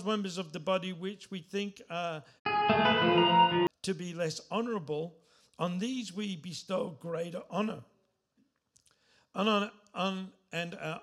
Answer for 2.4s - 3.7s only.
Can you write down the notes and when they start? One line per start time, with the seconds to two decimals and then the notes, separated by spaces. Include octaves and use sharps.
2.46 G#4
2.69 A3
2.85 B4
3.02 F3
3.18 A#5
3.51 F3